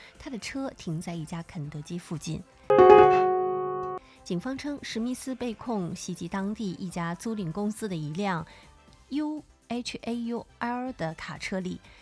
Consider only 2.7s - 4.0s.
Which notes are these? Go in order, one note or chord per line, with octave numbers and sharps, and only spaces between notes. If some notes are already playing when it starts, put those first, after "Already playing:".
Already playing: G#4 C5
F#4
G#4
F#4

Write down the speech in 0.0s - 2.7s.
他的车停在一家肯德基附近。